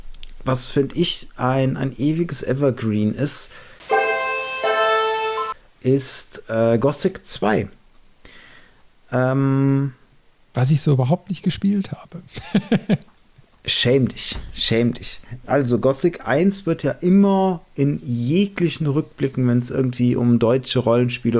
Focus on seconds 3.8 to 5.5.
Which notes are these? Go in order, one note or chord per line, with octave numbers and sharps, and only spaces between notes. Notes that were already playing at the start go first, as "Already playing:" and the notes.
A4 C5 E5 G5 C6 G6
A4 E5 G5 C6 G6
C6 E6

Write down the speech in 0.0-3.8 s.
was finde ich ein, ein ewiges Evergreen ist,